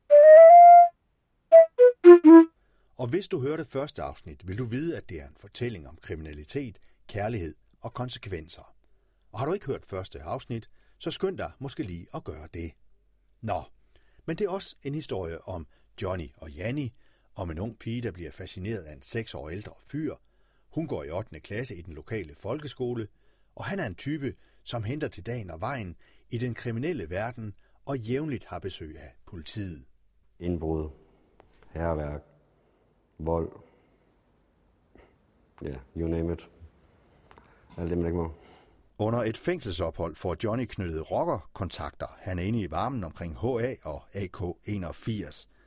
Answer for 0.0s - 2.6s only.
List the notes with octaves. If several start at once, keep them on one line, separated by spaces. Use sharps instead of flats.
D5
D#5
E5
F5
E5
B4
F4
D#4
E4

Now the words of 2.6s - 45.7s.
Og hvis du hørte første afsnit, vil du vide, at det er en fortælling om kriminalitet, kærlighed og konsekvenser. Og har du ikke hørt første afsnit, så skynd dig måske lige at gøre det. Nå, men det er også en historie om Johnny og Janni, om en ung pige, der bliver fascineret af en seks år ældre fyr. Hun går i 8. klasse i den lokale folkeskole, og han er en type, som henter til dagen og vejen i den kriminelle verden og jævnligt har besøg af politiet. Indbrud, herværk, vold, ja, yeah, you name it. Alt det, man ikke må. Under et fængselsophold får Johnny knyttet rockerkontakter. Han er inde i varmen omkring HA og AK81.